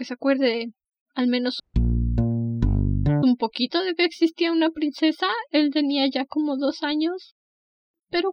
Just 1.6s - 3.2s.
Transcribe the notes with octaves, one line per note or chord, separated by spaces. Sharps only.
A#1
A#2
G1
D3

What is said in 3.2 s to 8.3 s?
un poquito de que existía una princesa. Él tenía ya como dos años. Pero